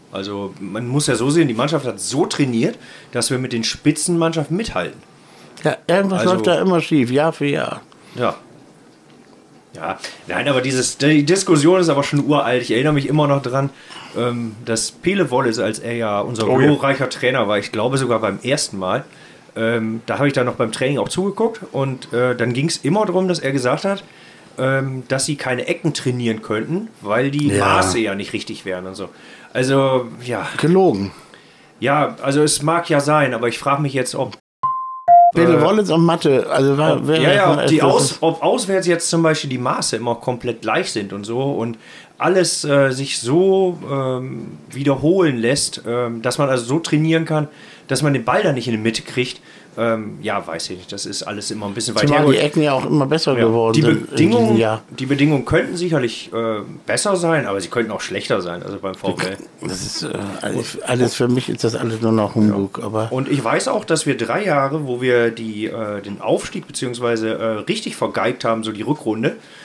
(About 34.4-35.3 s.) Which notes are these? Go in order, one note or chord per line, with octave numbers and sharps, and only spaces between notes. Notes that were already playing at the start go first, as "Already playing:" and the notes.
C6
F5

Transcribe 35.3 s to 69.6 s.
Bill äh, Wallace und Mathe, also war, wäre ja, ja, ob, die Aus, ob auswärts jetzt zum Beispiel die Maße immer komplett gleich sind und so und alles äh, sich so ähm, wiederholen lässt, ähm, dass man also so trainieren kann, dass man den Ball dann nicht in die Mitte kriegt. Ähm, ja, weiß ich nicht. Das ist alles immer ein bisschen weit Zumal die. Ecken ja auch immer besser Ja, geworden die, Bedingungen, die Bedingungen könnten sicherlich äh, besser sein, aber sie könnten auch schlechter sein, also beim VfL. Das ist äh, alles, alles für mich ist das alles nur noch Humbug. Aber Und ich weiß auch, dass wir drei Jahre, wo wir die, äh, den Aufstieg beziehungsweise äh, richtig vergeigt haben, so die Rückrunde,